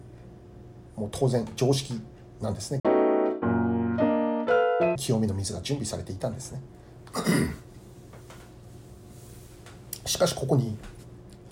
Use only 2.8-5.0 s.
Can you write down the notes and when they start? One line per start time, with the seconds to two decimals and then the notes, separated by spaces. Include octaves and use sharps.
2.85 A3 B3 C#4 D#4 F#4 G4
3.42 F#2 A#2
3.98 A#3 D4 D#5
4.47 A4 B4 F5 F6
4.80 F3 E5 D#7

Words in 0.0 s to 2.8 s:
もう当然常識なんですね。